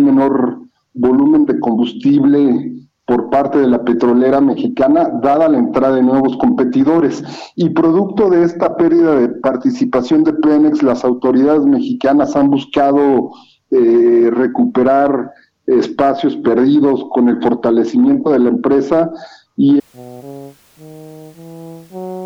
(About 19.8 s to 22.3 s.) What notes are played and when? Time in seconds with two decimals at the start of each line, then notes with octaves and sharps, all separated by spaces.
19.94 B2
20.23 C#3
20.79 D#3
21.35 E3
21.91 F#3